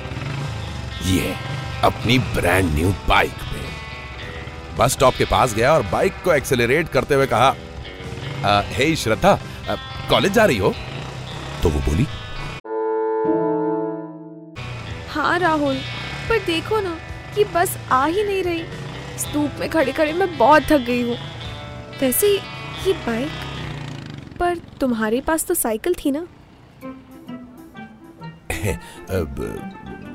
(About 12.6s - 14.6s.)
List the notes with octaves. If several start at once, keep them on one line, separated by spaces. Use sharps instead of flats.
A2
E3 D#4 E4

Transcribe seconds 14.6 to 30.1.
हाँ राहुल पर देखो ना कि बस आ ही नहीं रही। स्तूप में खड़े खड़े मैं बहुत थक गई हूँ। वैसे ये बाइक पर तुम्हारे पास तो साइकिल थी ना? "अ, ब-